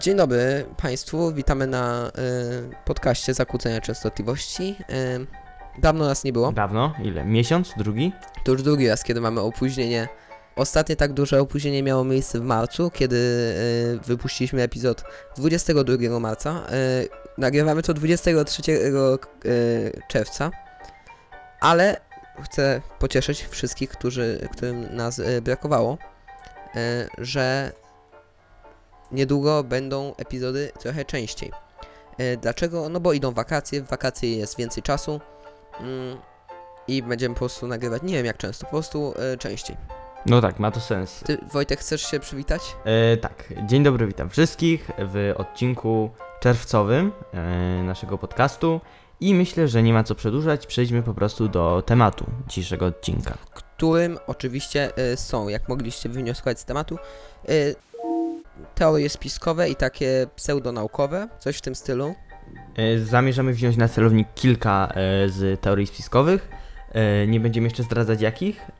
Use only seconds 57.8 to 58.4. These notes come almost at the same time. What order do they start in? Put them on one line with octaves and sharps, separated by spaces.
A#4 F5 E4 D4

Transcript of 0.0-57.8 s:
Dzień dobry Państwu, witamy na y, podcaście Zakłócenia Częstotliwości. Y, dawno nas nie było, Dawno? Ile? Miesiąc? Drugi? to już drugi raz, kiedy mamy opóźnienie. Ostatnie tak duże opóźnienie miało miejsce w marcu, kiedy y, wypuściliśmy epizod 22 marca. Y, nagrywamy to 23 y, czerwca, ale chcę pocieszyć wszystkich, którzy, którym nas y, brakowało, y, że niedługo będą epizody trochę częściej. E, Dlaczego? No bo idą wakacje, w wakacje jest więcej czasu mm, i będziemy po prostu nagrywać, nie wiem jak często, po prostu e, częściej. No tak, ma to sens. Ty, Wojtek, chcesz się przywitać? E, tak, dzień dobry, witam wszystkich w odcinku czerwcowym e, naszego podcastu i myślę, że nie ma co przedłużać, przejdźmy po prostu do tematu dzisiejszego odcinka. Którym oczywiście e, są, jak mogliście wywnioskować z tematu, e,